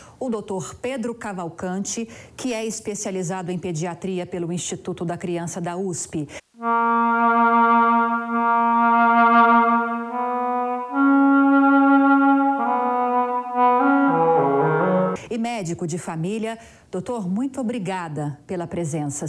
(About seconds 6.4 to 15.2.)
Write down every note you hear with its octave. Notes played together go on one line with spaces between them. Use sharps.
A#3
A#3
B3
C#4
A#3
B3
B3
C#4
E3
C#3
D#3
F#3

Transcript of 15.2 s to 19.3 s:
e médico de família. Doutor, muito obrigada pela presença.